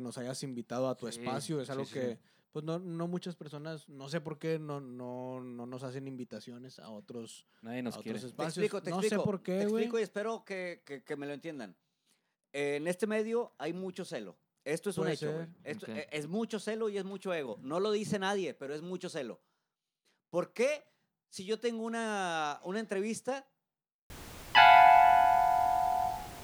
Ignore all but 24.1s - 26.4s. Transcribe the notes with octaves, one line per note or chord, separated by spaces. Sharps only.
F5 F#5 G#5 A5 B5